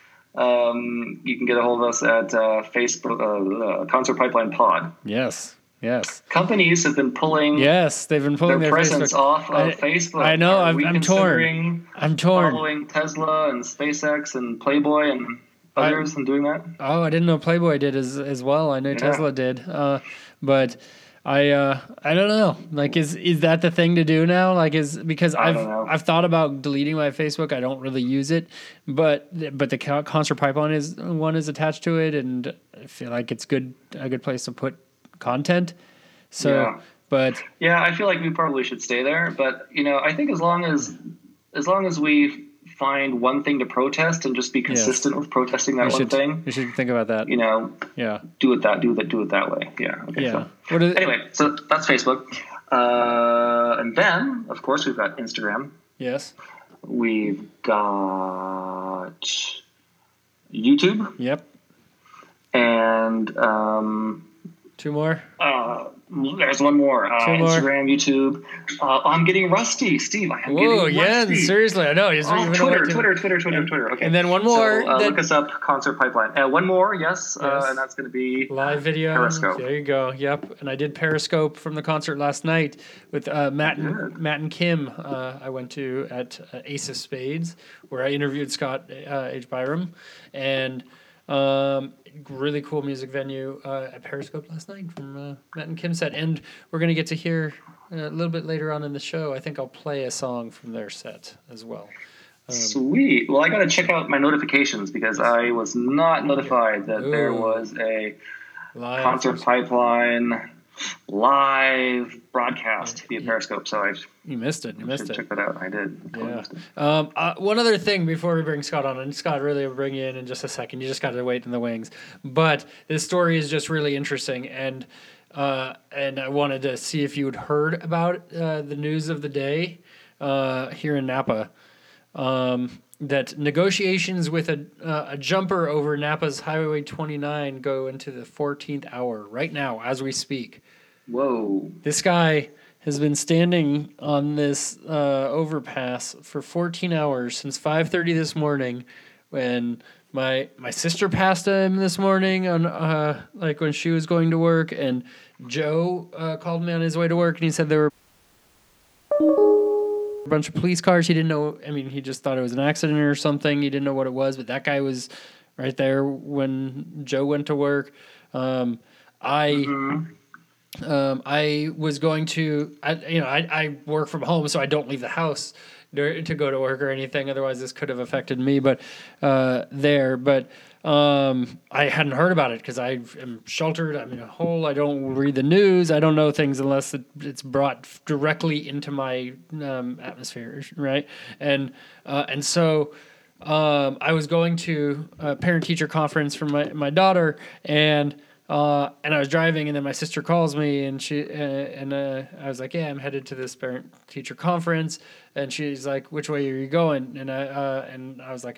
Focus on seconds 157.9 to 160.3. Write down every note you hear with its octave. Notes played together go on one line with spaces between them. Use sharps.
D5
D#4
C#5
G#4